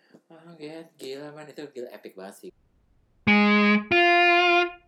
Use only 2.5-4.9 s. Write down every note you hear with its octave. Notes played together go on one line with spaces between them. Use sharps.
G#3
F4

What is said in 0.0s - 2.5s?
ah gila, gila man itu gila epic banget sih